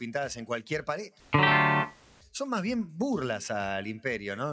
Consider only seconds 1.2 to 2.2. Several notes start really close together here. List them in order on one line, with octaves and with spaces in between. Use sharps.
D3 F#3 G4 A3 F4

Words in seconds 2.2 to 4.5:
Son más bien burlas al imperio, ¿no?